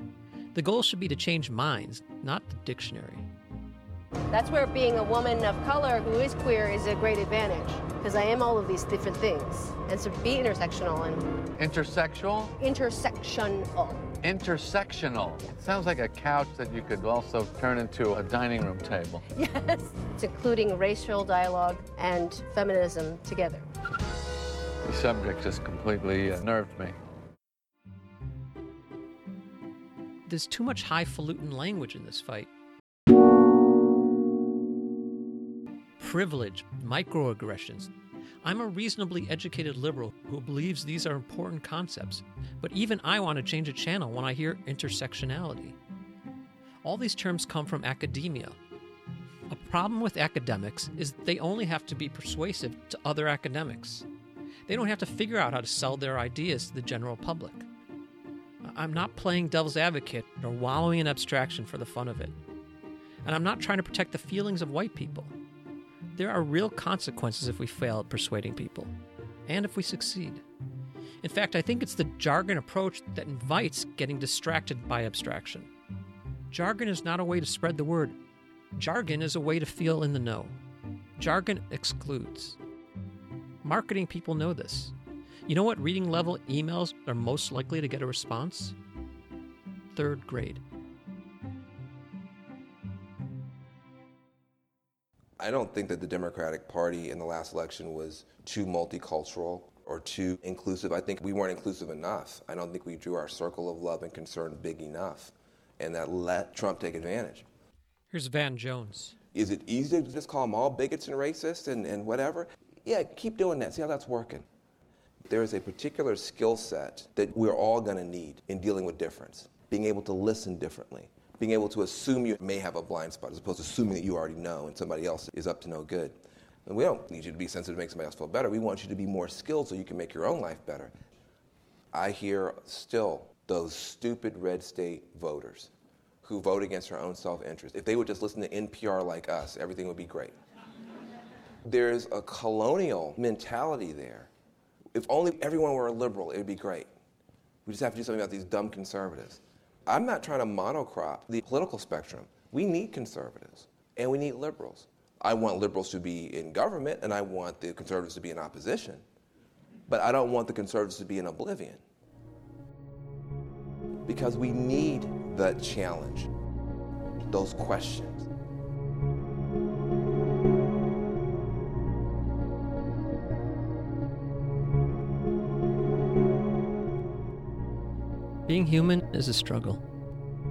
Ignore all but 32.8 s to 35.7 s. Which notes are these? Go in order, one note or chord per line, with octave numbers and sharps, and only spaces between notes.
A#3 B3 D4 F#4